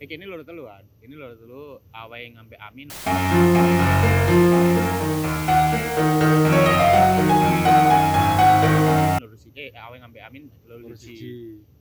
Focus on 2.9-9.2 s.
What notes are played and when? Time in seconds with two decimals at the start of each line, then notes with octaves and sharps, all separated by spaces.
3.06 F#2
3.31 F3
3.55 F#2
3.79 F#1
4.03 A#3
4.28 F3
4.52 F#2
4.76 A#3
5.00 D#3
5.24 D#2
5.48 D#2 F#5
5.72 A#3
5.97 D#3
6.21 D#3
6.45 F2
6.52 C#5
6.66 F#1 D#5
6.79 F5
6.93 F#3 F#5
7.17 D#3
7.29 G#5
7.41 F2
7.65 D#3 F#5
7.86 F#5
7.89 F#2 G#5
8.14 G#1 G#5
8.39 G#1 F#5
8.62 D#3
8.86 F#2